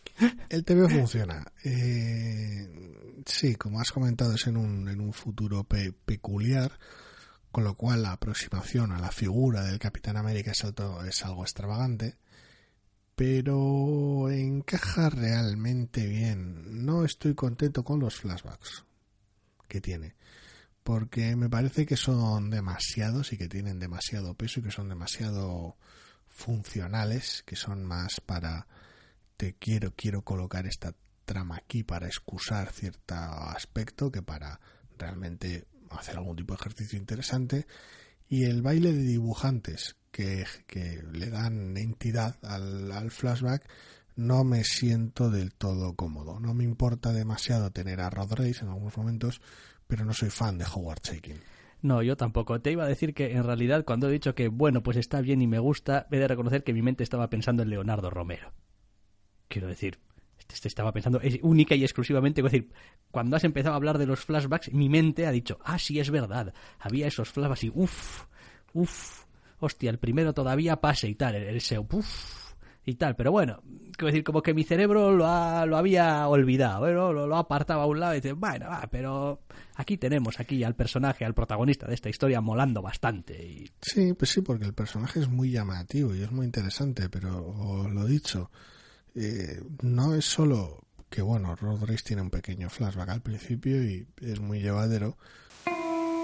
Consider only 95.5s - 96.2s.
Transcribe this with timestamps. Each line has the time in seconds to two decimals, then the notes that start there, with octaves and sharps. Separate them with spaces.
95.67 F4
95.72 E4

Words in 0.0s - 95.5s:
El TVO funciona. Eh, sí, como has comentado, es en un, en un futuro peculiar, con lo cual la aproximación a la figura del Capitán América es algo extravagante, pero encaja realmente bien. No estoy contento con los flashbacks que tiene. Porque me parece que son demasiados y que tienen demasiado peso y que son demasiado funcionales, que son más para te quiero, quiero colocar esta trama aquí para excusar cierto aspecto que para realmente hacer algún tipo de ejercicio interesante. Y el baile de dibujantes que, que le dan entidad al, al flashback no me siento del todo cómodo. No me importa demasiado tener a Rod Race en algunos momentos, pero no soy fan de Howard Chaykin. No, yo tampoco. Te iba a decir que en realidad cuando he dicho que bueno, pues está bien y me gusta, he de reconocer que mi mente estaba pensando en Leonardo Romero. Quiero decir, este estaba pensando es única y exclusivamente, decir, cuando has empezado a hablar de los flashbacks, mi mente ha dicho, ah, sí, es verdad, había esos flashbacks y uff, uff, hostia, el primero todavía pase y tal, el, el uff, y tal. Pero bueno, quiero decir, como que mi cerebro lo, lo había olvidado, bueno, lo, lo apartaba a un lado y dice, bueno, va, pero aquí tenemos aquí al personaje, al protagonista de esta historia molando bastante. Sí, pues sí, porque el personaje es muy llamativo y es muy interesante, pero lo dicho, eh, no es solo que, bueno, Rodríguez tiene un pequeño flashback al principio y es muy llevadero.